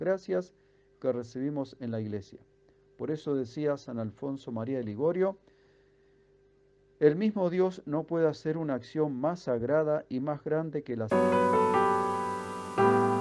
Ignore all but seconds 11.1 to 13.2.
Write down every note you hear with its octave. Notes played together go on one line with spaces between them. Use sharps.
G2 F#3 B3 C#5
B4
A4
G4
A2 G3 B3 G4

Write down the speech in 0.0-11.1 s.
gracias que recibimos en la Iglesia. Por eso decía San Alfonso María de Ligorio, el mismo Dios no puede hacer una acción más sagrada y más grande que la